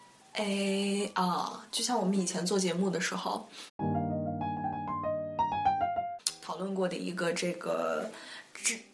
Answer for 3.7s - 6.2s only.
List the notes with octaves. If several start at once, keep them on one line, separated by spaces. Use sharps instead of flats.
G2 D#3 A#3 G#5
F5
D#5
F5
G#5
G#5
G5
G#5
C6
D#5
A#5
G#5
G5
F5
F5